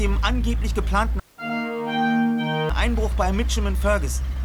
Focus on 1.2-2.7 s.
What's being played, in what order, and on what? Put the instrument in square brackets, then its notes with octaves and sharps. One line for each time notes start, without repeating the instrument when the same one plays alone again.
[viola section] D#3 A#3 F5
G5
D#3 G5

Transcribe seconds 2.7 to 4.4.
Einbruch bei Mitchum Ferguson.